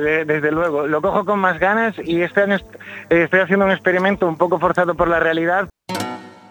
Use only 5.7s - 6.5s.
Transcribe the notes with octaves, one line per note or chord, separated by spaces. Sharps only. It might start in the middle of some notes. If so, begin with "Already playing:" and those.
F#3
G2
B2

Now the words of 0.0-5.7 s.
de, desde luego. Lo cojo con más ganas y este año eh, estoy haciendo un experimento un poco forzado por la realidad,